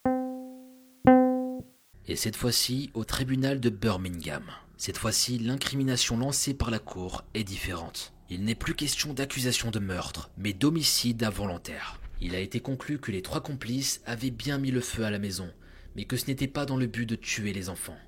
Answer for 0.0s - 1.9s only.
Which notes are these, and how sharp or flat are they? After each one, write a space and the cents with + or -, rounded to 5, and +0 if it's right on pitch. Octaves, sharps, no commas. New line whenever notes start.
C4 -30
C4 -40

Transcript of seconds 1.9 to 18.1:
et cette fois-ci au tribunal de Birmingham. Cette fois-ci, l'incrimination lancée par la Cour est différente. Il n'est plus question d'accusation de meurtre, mais d'homicide involontaire. Il a été conclu que les trois complices avaient bien mis le feu à la maison, mais que ce n'était pas dans le but de tuer les enfants.